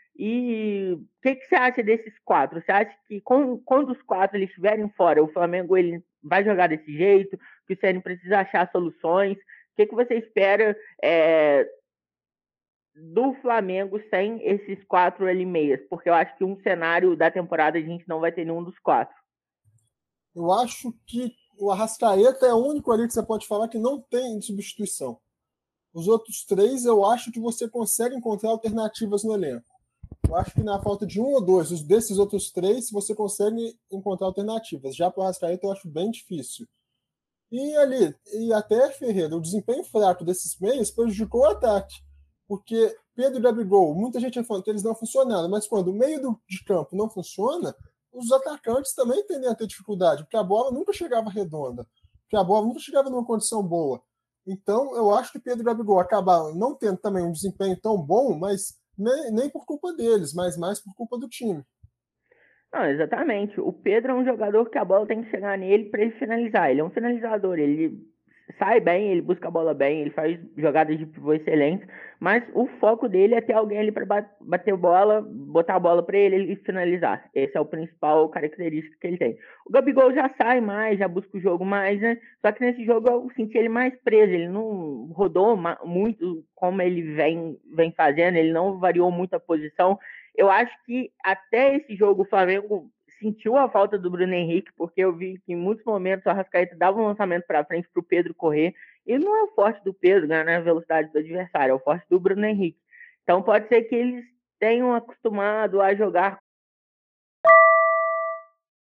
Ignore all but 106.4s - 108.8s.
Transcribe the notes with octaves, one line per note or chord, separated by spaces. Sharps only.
E5 D6 B6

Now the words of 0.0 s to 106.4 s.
E o que, que, você acha desses quatro? Você acha que com, quando os quatro eles estiverem fora, o Flamengo ele vai jogar desse jeito? Que o Ceni precisa achar soluções? O que, que você espera é, do Flamengo sem esses quatro ali meias? Porque eu acho que um cenário da temporada a gente não vai ter nenhum dos quatro. Eu acho que o Arrascaeta é o único ali que você pode falar que não tem substituição. Os outros três, eu acho que você consegue encontrar alternativas no elenco. Eu acho que na falta de um ou dois desses outros três, você consegue encontrar alternativas. Já para o Arrascaeta eu acho bem difícil. E ali, e até Ferreira, o desempenho fraco desses meios prejudicou o ataque. Porque Pedro e Gabigol, muita gente falando que eles não funcionaram, mas quando o meio do, de campo não funciona, os atacantes também tendem a ter dificuldade, porque a bola nunca chegava redonda, porque a bola nunca chegava numa condição boa. Então, eu acho que Pedro Gabigol acabaram não tendo também um desempenho tão bom, mas nem, nem por culpa deles, mas mais por culpa do time. Não, exatamente. O Pedro é um jogador que a bola tem que chegar nele para ele finalizar. Ele é um finalizador, ele sai bem, ele busca a bola bem, ele faz jogadas de pivô excelentes, mas o foco dele é ter alguém ali para bater bola, botar a bola para ele e finalizar. Esse é o principal característica que ele tem. O Gabigol já sai mais, já busca o jogo mais, né? Só que nesse jogo eu senti ele mais preso, ele não rodou muito como ele vem, vem fazendo, ele não variou muito a posição. Eu acho que até esse jogo o Flamengo sentiu a falta do Bruno Henrique, porque eu vi que em muitos momentos o Arrascaeta dava um lançamento para frente para o Pedro correr, e não é o forte do Pedro ganhar a velocidade do adversário, é o forte do Bruno Henrique. Então pode ser que eles tenham acostumado a jogar